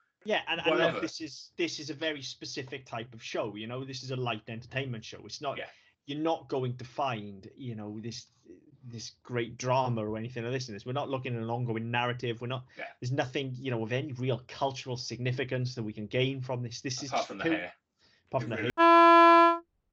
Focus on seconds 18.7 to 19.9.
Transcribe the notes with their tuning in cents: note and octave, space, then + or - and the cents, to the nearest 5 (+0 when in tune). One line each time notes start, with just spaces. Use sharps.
E4 +40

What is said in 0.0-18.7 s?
yeah, and, and look, this is this is a very specific type of show. You know, this is a light entertainment show. It's not. Yeah. You're not going to find, you know, this this great drama or anything like this in this. We're not looking at an ongoing narrative. We're not. Yeah. There's nothing, you know, of any real cultural significance that we can gain from this. This is apart from the hair. Apart from it the hair.